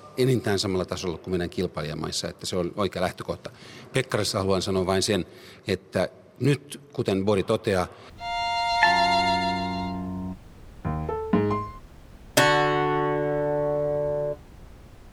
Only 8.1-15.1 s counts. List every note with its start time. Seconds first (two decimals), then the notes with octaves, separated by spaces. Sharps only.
8.20 F5 A#5
8.83 F#2 F4 A5
10.85 D#2
11.09 A4
11.33 G#2
11.51 C6
12.37 D3 F#4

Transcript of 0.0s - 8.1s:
enintään samalla tasolla kuin meidän kilpailijamaissa, että se on oikea lähtökohta. Pekkarissa haluan sanoa vain sen, että nyt, kuten Bori toteaa,